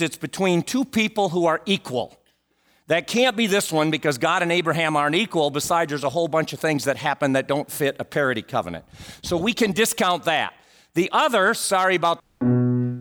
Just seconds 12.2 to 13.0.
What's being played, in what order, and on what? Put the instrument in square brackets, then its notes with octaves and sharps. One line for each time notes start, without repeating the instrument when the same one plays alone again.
[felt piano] B2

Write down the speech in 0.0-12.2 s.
it's between two people who are equal. That can't be this one because God and Abraham aren't equal. Besides, there's a whole bunch of things that happen that don't fit a parity covenant. So we can discount that. The other, sorry about